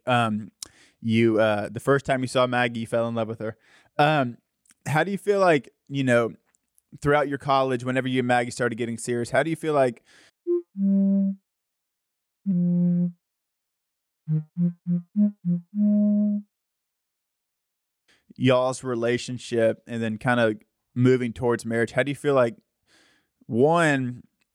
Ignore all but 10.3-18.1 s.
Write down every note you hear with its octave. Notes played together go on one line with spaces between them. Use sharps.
F4
G3
G3
F3
D#3
F3
F3
G#3
F3
G#3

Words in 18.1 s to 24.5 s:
y'all's relationship, and then kind of moving towards marriage? How do you feel like one?